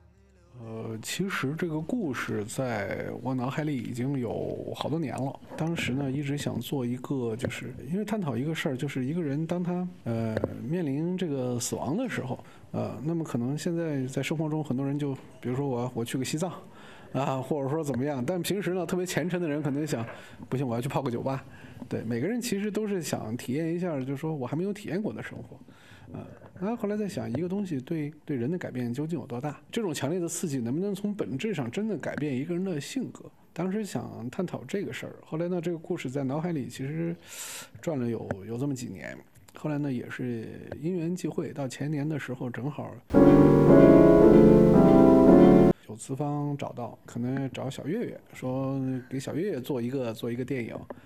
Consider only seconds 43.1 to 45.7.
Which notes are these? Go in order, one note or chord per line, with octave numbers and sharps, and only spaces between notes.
D3 G3 A#3 C#4 F4
F3 G#3 C#4 E4
D3 F3 A3
G3 C4 E4 G#4
D3 F#3 A3 C#4 F4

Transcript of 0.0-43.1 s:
：“呃，其实这个故事在我脑海里已经有好多年了。当时呢，一直想做一个，就是因为探讨一个事儿，就是一个人当他呃面临这个死亡的时候，呃，那么可能现在在生活中很多人就，比如说我我去个西藏。”啊，或者说怎么样。但平时呢，特别虔诚的人可能想，不行，我要去泡个酒吧。对，每个人其实都是想体验一下，就是说我还没有体验过的生活。啊，然后后来在想，一个东西对对人的改变究竟有多大？这种强烈的刺激能不能从本质上真的改变一个人的性格？当时想探讨这个事儿。后来呢，这个故事在脑海里其实转了有有这么几年。后来呢，也是因缘际会，到前年的时候，正好